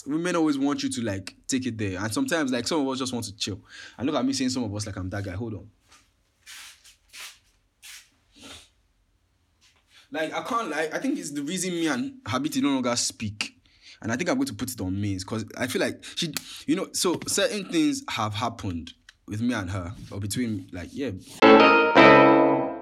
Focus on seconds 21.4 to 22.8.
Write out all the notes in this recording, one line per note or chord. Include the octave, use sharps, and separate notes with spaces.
A2 C#4 A4 C5
A#4 D#5
C#2 C4 E4 A4 D#5